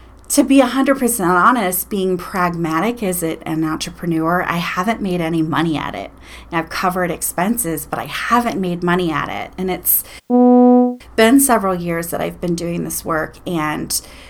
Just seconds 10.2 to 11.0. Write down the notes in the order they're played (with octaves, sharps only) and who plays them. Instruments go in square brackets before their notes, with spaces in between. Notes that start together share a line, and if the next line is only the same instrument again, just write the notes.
[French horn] B3